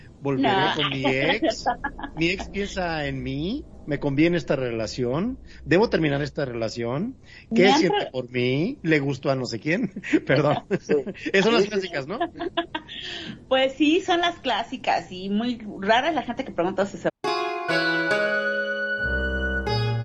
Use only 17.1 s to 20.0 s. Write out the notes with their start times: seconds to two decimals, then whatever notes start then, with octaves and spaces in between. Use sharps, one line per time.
17.24 F4 F#4 G#4
17.68 E3 E4 C#5 F#6
18.11 G#3 C#5
19.00 C2
19.67 A#2 G#4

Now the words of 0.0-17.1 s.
volveré No. con mi ex, mi ex piensa en mí, me conviene esta relación, debo terminar esta relación, ¿qué han siente por mí? ¿Le gustó a no sé quién? Perdón. Esas son las clásicas, ¿no? Pues sí, son las clásicas y muy rara es la gente que pregunta si se